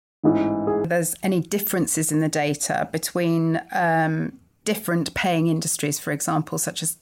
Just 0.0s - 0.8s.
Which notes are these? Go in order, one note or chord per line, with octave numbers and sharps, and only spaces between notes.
A1 G#2 E3
G#4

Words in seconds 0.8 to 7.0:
there's any differences in the data between um, different paying industries, for example, such as